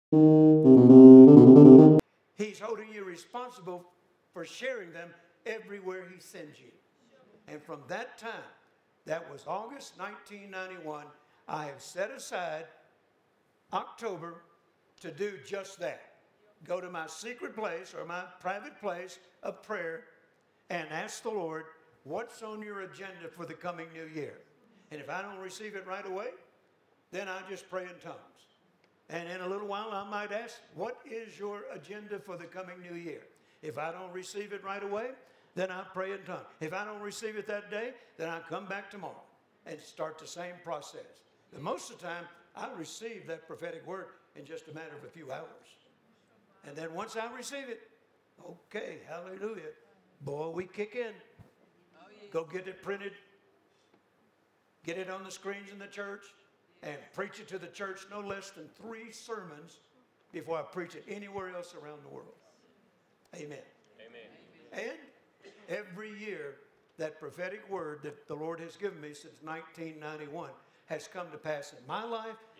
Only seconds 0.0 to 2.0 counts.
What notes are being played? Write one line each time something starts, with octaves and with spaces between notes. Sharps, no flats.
D#3
C3
B2
C3
D3
B2
C3
D3
C3
D#3